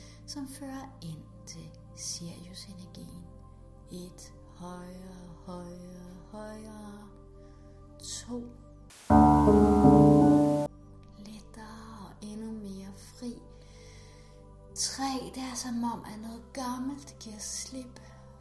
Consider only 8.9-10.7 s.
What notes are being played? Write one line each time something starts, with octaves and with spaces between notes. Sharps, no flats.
D2
G#3
D3
D4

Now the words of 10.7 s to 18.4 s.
lettere og endnu mere fri. Tre, det er som om, at noget gammelt giver slip.